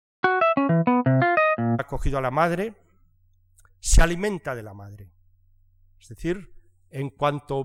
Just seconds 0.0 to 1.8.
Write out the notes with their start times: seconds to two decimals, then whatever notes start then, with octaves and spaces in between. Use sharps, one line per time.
0.24 F#4
0.41 E5
0.57 C#4
0.69 E3
0.87 B3
1.06 C3
1.22 F4
1.37 D#5
1.58 A#2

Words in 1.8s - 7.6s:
acogido a la madre, se alimenta de la madre. Es decir, en cuanto